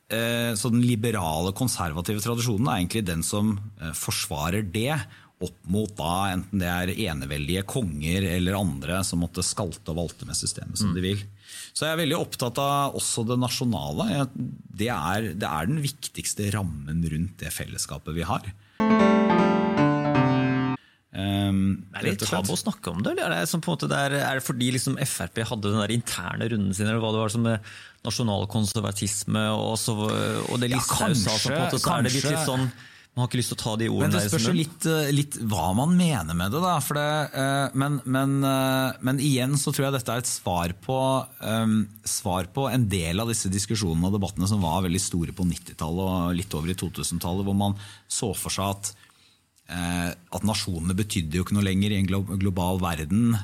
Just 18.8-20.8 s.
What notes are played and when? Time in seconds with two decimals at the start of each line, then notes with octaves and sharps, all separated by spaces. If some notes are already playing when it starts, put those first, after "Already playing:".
Already playing: A3 C4
18.90 A3
18.99 G3
19.30 F3
19.38 G3
19.77 D3
20.05 D3
20.15 C3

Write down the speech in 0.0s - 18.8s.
så den liberale, konservative tradisjonen er egentlig den som eh, forsvarer det opp mot da, enten det er eneveldige konger eller andre som måtte skalte og valte med systemet som mm. de vil. Så jeg er veldig opptatt av også det nasjonale. Det er, det er den viktigste rammen rundt det fellesskapet vi har.